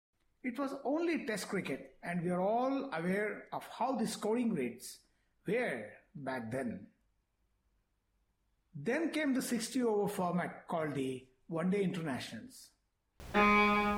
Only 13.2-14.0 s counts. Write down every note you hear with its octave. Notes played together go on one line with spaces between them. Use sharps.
G#3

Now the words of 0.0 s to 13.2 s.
It was only test cricket and we are all aware of how the scoring rates were back then. Then came the 60 over format called the One Day Internationals.